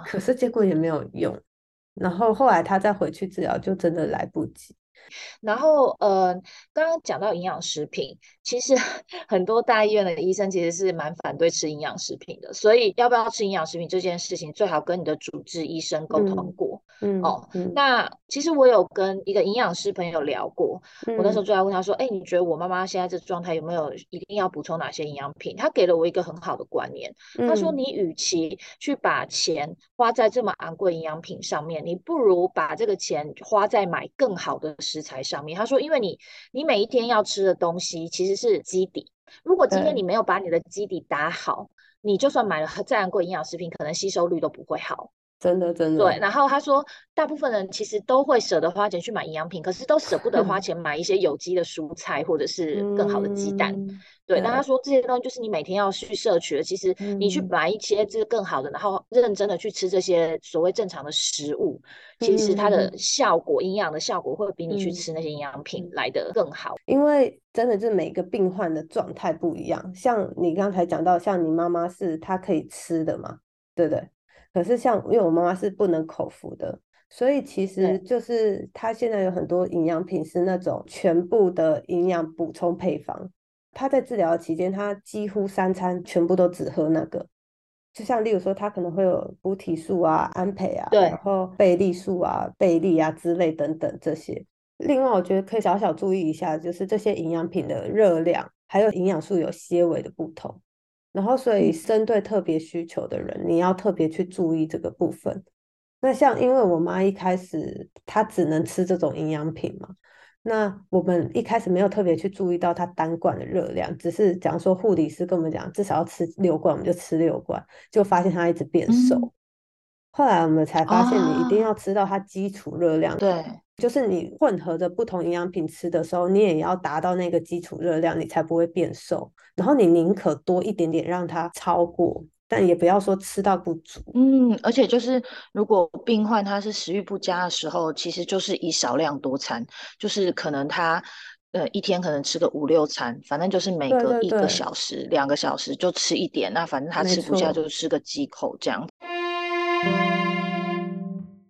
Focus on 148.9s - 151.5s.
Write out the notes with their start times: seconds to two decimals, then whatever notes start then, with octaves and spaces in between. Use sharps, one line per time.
149.06 F4
149.83 F3 G3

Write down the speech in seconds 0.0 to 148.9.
可是结果也没有用，然后后来他再回去治疗，就真的来不及。然后，呃，刚刚讲到营养食品，其实很多大医院的医生其实是蛮反对吃营养食品的。所以，要不要吃营养食品这件事情，最好跟你的主治医生沟通过。嗯，哦，那其实我有跟一个营养师朋友聊过，我那时候就在问他说：“哎，你觉得我妈妈现在这状态有没有一定要补充哪些营养品？”他给了我一个很好的观念，他说：“你与其去把钱花在这么昂贵营养品上面，你不如把这个钱花在买更好的食。”食材上面，他说，因为你你每一天要吃的东西其实是基底，如果今天你没有把你的基底打好，你就算买了再昂贵营养食品，可能吸收率都不会好。真的，真的。对，然后他说，大部分人其实都会舍得花钱去买营养品，可是都舍不得花 钱买一些有机的蔬菜或者是更好的鸡蛋。对，那他说这些东西就是你每天要去摄取的。其实你去买一些这个更好的，然后认真的去吃这些所谓正常的食物，其实它的效果、营养的效果会比你去吃那些营养品来的更好。因为真的是每个病患的状态不一样，像你刚才讲到，像你妈妈是她可以吃的嘛，对不对？可是像，因为我妈妈是不能口服的，所以其实就是她现在有很多营养品是那种全部的营养补充配方。她在治疗期间，她几乎三餐全部都只喝那个。就像例如说，她可能会有补体素啊、安培啊，然后贝利素啊、贝利啊之类等等这些。另外，我觉得可以小小注意一下，就是这些营养品的热量还有营养素有些微的不同。然后，所以针对特别需求的人，你要特别去注意这个部分。那像，因为我妈一开始她只能吃这种营养品嘛，那我们一开始没有特别去注意到她单罐的热量，只是讲说护理师跟我们讲，至少要吃六罐，我们就吃六罐，就发现她一直变瘦。后来我们才发现，你一定要吃到它基础热量。对。就是你混合着不同营养品吃的时候，你也要达到那个基础热量，你才不会变瘦。然后你宁可多一点点让它超过，但也不要说吃到不足。嗯，而且就是如果病患他是食欲不佳的时候，其实就是以少量多餐，就是可能他。呃，一天可能吃个五六餐，反正就是每隔一个小时、两个小时就吃一点。那反正他吃不下就吃个几口这样。